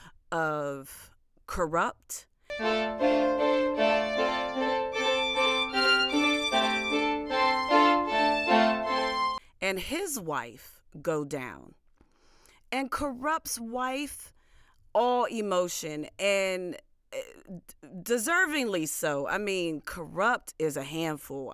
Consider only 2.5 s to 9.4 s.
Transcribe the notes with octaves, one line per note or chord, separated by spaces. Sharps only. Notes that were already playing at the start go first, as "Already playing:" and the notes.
Already playing: D5
A3 F4 A4
A3 D4 F4 C5
D4 A4 C5
A3 F4 A4 D5
C4 F4 A4
C4 A4
C4 A4 D6
C4 A4 D6
C4 G4 F6
D4 A4 D6
A3 C4 G4
D4 A4
C4 A4 C6
D4 F4 A4
A3 D4 A4 A5
A3 C4 F4 A4
C4 A4 C6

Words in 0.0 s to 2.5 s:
of Kurupt